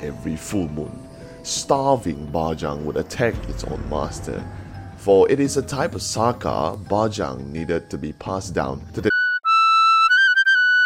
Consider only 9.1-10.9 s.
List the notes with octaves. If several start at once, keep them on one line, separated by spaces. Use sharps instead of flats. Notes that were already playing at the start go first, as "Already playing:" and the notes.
Already playing: F#6
E6
F#6
G6
F#6
G6
G6
F#6